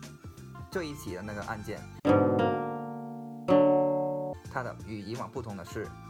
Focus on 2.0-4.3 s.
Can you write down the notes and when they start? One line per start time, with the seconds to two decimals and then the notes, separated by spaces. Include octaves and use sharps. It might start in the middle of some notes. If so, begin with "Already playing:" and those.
2.05 G#2 B2 D3
2.39 A#3
3.48 D3 F#3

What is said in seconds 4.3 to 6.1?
它的与以往不同的是，